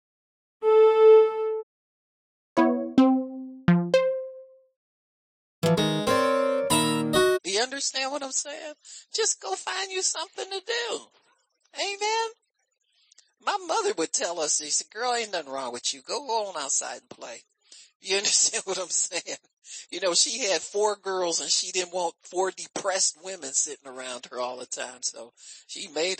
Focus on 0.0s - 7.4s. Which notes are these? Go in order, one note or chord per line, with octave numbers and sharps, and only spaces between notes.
A4
B3 E4 C#5
C4
F3
C5
E3 F3
D#3 G#3
C4 A#4 C#5 D5
A#2 D#3 A#3 E5 A#5 B5
F#4 D#5